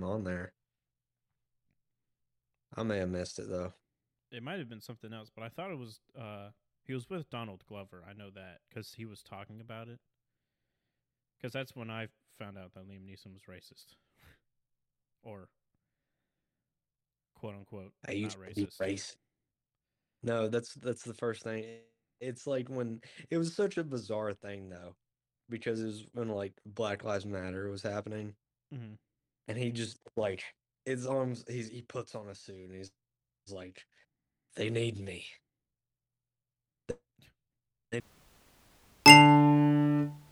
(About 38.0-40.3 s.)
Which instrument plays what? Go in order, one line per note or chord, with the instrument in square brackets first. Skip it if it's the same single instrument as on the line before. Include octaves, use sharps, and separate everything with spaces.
[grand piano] D3 [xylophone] A5 C7 F7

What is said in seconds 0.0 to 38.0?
on there. I may have missed it though. It might have been something else, but I thought it was uh he was with Donald Glover. I know that cuz he was talking about it. Cuz that's when I found out that Liam Neeson was racist. or quote unquote I used not to be racist. racist. No, that's that's the first thing. It's like when it was such a bizarre thing though, because it was when like Black Lives Matter was happening, hmm and he just like his arms. He's he puts on a suit and he's, he's like, "They need me. They